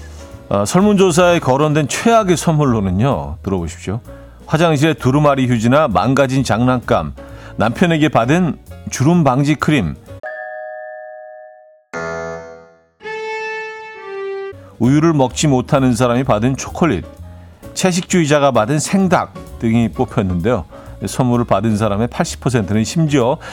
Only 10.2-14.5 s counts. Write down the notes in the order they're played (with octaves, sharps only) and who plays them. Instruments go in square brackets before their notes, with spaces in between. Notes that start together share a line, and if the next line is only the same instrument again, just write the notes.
[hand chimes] D#5 F#5 G#6 A6
[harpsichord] E2
[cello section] A4
G4